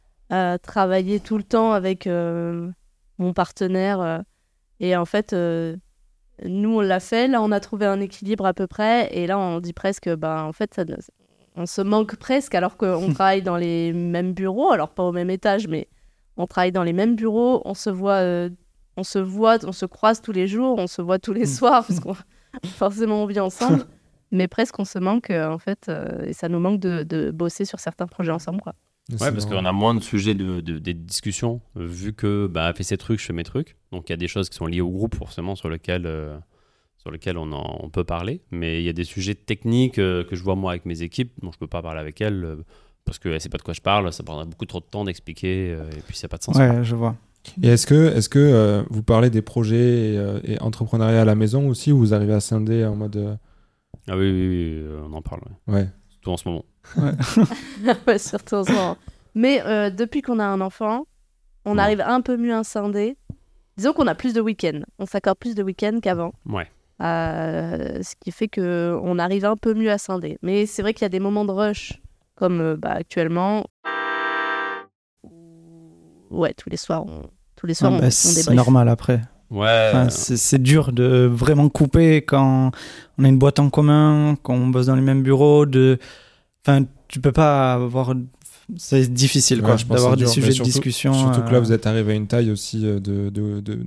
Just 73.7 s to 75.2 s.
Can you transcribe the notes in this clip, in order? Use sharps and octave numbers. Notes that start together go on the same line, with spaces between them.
G2 A#3 E4 G4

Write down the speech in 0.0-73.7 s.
euh, travailler tout le temps avec euh, mon partenaire et en fait euh, nous on l'a fait là on a trouvé un équilibre à peu près et là on dit presque ben en fait ça, on se manque presque alors qu'on travaille dans les mêmes bureaux alors pas au même étage mais on travaille dans les mêmes bureaux on se voit euh, on se voit on se croise tous les jours on se voit tous les soirs parce qu'on forcément on vit ensemble mais presque on se manque euh, en fait euh, et ça nous manque de, de bosser sur certains projets ensemble quoi. Ouais, parce qu'on a moins de sujets de, de- des discussions, euh, vu que bah, elle fait ses trucs, je fais mes trucs. Donc il y a des choses qui sont liées au groupe, forcément, sur lesquelles, euh, sur lesquelles on, en- on peut parler. Mais il y a des sujets techniques euh, que je vois moi avec mes équipes, dont je peux pas parler avec elles, euh, parce qu'elle sait pas de quoi je parle, ça prendrait beaucoup trop de temps d'expliquer, euh, et puis ça n'a pas de sens. quoi. Ouais, je vois. Et est-ce que, est-ce que euh, vous parlez des projets et, euh, et entrepreneuriat à la maison aussi ou vous arrivez à scinder en mode. euh, Ah oui, oui, oui, on en parle, ouais. Ouais. surtout en ce moment. Ouais, surtout en ce moment. Mais euh, depuis qu'on a un enfant, on Ouais. arrive un peu mieux à scinder. Disons qu'on a plus de week-ends. On s'accorde plus de week-ends qu'avant. Ouais. Euh, ce qui fait que on arrive un peu mieux à scinder. Mais c'est vrai qu'il y a des moments de rush, comme euh, bah, actuellement.